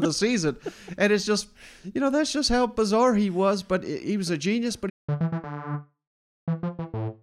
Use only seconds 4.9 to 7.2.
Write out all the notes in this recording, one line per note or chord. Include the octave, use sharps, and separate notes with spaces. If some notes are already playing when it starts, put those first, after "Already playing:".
D3
E3
E3
D3
E3
F3
E3
A2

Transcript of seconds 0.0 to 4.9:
the season, and it's just you know that's just how bizarre he was. But he was a genius, but